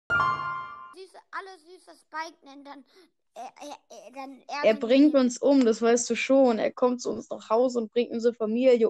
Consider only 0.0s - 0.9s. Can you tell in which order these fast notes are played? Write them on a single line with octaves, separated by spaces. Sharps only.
F6 D6 C6